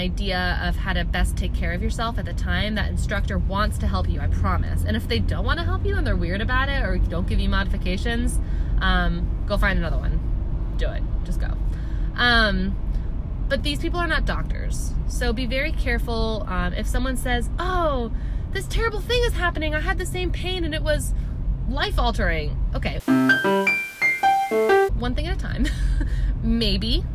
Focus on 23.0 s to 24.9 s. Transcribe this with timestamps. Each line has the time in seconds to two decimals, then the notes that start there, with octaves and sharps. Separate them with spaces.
23.08 C3
23.29 G6
23.44 G3
23.67 D7
24.02 C7
24.23 G5
24.51 A3
24.69 G4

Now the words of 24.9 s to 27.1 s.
one thing at a time. maybe,